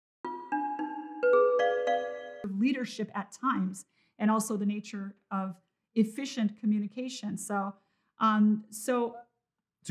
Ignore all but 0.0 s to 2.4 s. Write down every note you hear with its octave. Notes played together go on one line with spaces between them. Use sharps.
F4
D4
D#4
B4
G#4
D5 F5
D5 F5